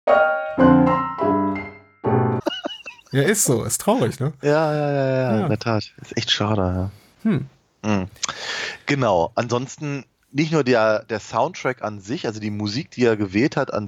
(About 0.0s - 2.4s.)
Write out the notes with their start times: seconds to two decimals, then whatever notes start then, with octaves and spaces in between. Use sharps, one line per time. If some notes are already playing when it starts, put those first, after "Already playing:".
0.07 C#5 D#5 G5 C#6 D#6 F6
0.57 F2 D3 F3 C4 C6 F#6
0.86 A#5 C6 E6
1.18 G2 G#4 E5 B5
1.55 C7
2.04 G#2 B2 A3 C#4 G4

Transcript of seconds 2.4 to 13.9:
ja, ist so, ist traurig, ne? Ja, ja, ja, ja, Ja. in der Tat. Ist echt schade, ja. Hm. Genau. Ansonsten nicht nur der, der Soundtrack an sich, also die Musik, die er gewählt hat, an